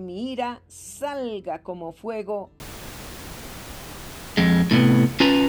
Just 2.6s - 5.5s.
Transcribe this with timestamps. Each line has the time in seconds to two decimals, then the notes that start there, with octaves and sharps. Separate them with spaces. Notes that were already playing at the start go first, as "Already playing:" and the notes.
4.37 F2 G#3
4.71 A2 C3 B3
5.20 C#4 F4 B4 A5 A#5